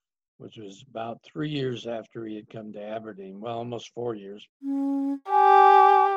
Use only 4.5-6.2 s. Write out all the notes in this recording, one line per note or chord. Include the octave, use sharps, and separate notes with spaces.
C#4
G4 G#5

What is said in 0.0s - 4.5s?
which was about three years after he had come to Aberdeen, well, almost four years.